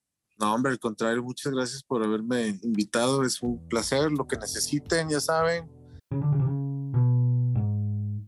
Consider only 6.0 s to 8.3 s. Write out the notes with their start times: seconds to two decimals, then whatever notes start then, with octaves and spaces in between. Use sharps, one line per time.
6.11 C#3
6.22 D3
6.32 C#3
6.40 C3
6.47 C#3
6.94 B2
7.55 G#2